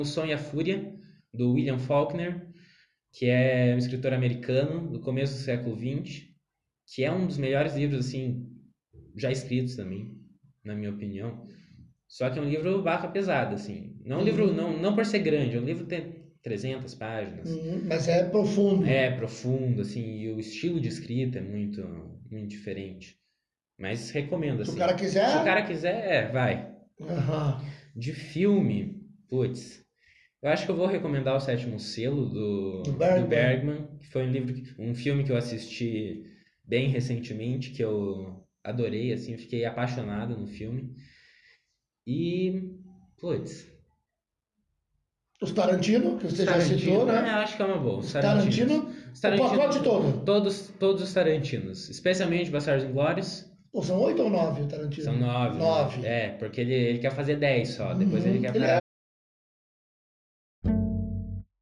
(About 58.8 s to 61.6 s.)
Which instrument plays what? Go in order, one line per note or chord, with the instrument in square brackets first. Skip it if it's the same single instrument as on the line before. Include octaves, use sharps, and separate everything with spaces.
[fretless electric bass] G1 F#2 C3 A3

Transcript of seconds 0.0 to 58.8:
O Sonho e a Fúria, do William Faulkner, que é um escritor americano do começo do século XX, que é um dos melhores livros assim já escritos também, na minha opinião. Só que é um livro barra pesada, assim. Não é um livro, não, não por ser grande, é um livro tem 300 páginas. Uhum, Mas é profundo. É profundo, assim, e o estilo de escrita é muito, muito diferente. Mas recomendo, assim. Se o cara quiser. Se o cara quiser, é, vai. Aham. De filme, putz, eu acho que eu vou recomendar o Sétimo Selo do, Do do Bergman. Bergman. que foi um livro, que- um filme que eu assisti bem recentemente, que eu adorei, assim, fiquei apaixonado no filme. E, putz, Os Tarantino, que você já Tarantino, citou, é, né? acho que é uma boa. Os Tarantino, Os o pacote todo. Todos, todos os Tarantinos, especialmente Bastardos Inglórios, Pô, são oito ou nove o Tarantino? são nove. Nove. né? É, porque ele, ele quer fazer dez só, depois Uhum. ele quer Ele, parar.